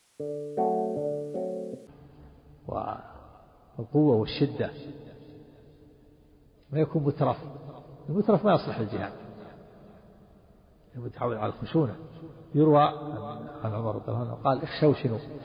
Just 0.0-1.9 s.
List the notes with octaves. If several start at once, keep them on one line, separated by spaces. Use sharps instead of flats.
D3
F#3 A3 C4 F#4
D3
F#3 A3 C4 F#4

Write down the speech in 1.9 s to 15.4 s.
والقوة والشدة. ما يكون مترف. المترف ما يصلح للجهاد. المتعود على الخشونه يروى عن عمر رضي الله عنه قال اخشوشنوا